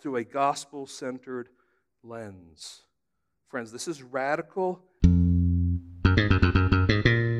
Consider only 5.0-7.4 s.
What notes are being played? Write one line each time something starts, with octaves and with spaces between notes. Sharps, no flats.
F2
F#2
G#2
F#2
F2
F#2
F#2
G#2
A#2